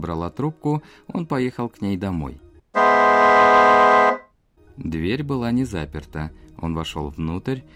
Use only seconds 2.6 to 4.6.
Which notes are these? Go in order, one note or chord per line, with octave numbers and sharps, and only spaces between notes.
G#3 B3 C5 E5